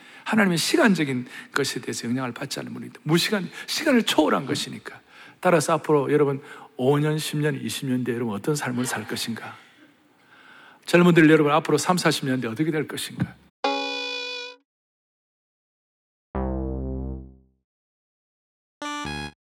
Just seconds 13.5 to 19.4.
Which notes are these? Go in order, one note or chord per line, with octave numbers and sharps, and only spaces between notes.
C#4 G#4 B4
C2
D4 D5
D2 G#5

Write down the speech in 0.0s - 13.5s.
하나님은 시간적인 것에 대해서 영향을 받지 않는 분이다. 무시간, 시간을 초월한 것이니까. 따라서 앞으로 여러분 5년, 10년, 20년 뒤에 여러분 어떤 삶을 살 것인가? 젊은들 여러분 앞으로 3, 40년 뒤에 어떻게 될 것인가?